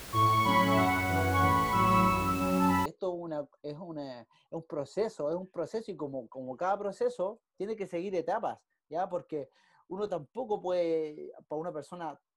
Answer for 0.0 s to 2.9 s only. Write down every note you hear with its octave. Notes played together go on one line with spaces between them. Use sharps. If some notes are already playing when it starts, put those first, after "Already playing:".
A2 C#6
C#6
F#3 C#4 B5
E5
F#2 F#5
E3 C#4
C#6
A1 B5
C#6
A2 F#3 E6
E6
F#2 E6
F#3 C#4
A5
B5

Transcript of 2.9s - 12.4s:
Esto es, una, es, una, es un proceso, es un proceso y como, como cada proceso tiene que seguir etapas, ¿ya? Porque uno tampoco puede, para una persona